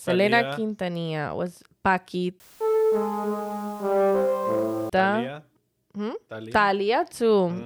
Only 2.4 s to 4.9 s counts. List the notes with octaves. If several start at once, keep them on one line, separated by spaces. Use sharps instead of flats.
A4
G#3
G#3
G3
C5
A2